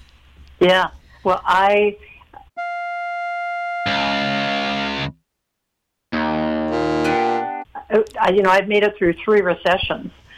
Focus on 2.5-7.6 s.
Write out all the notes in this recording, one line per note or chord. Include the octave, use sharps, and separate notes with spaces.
F5
C#2
D#2
A#2
B3 D4 G4